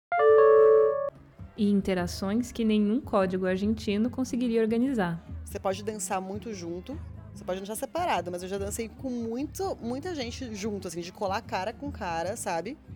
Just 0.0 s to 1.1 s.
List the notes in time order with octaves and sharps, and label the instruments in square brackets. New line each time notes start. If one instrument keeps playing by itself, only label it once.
[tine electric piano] F5
[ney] A4 [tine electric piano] D5
[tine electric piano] C#5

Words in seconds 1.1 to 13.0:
e interações que nenhum código argentino conseguiria organizar. Você pode dançar muito junto, você pode dançar separado, mas eu já dancei com muito, muita gente junto, assim, de colar cara com cara, sabe?